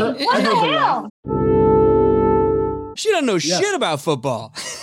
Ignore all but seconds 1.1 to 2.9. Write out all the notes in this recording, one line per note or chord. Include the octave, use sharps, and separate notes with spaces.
G1 C2 A4